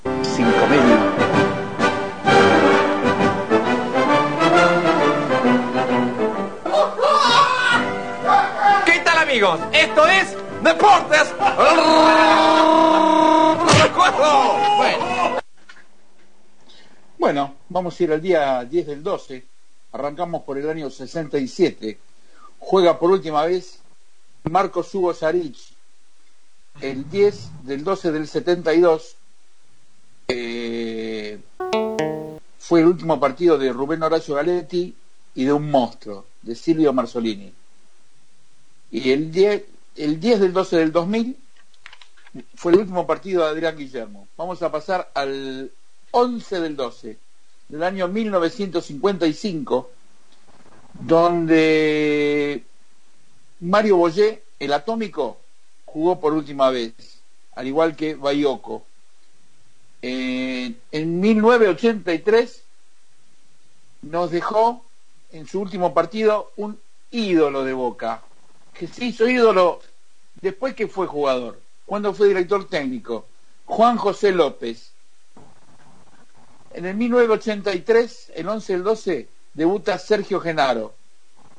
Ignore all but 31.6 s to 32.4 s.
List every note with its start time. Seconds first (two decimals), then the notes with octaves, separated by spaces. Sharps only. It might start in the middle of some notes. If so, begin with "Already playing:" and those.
Already playing: F#4
31.73 A3
31.99 D#3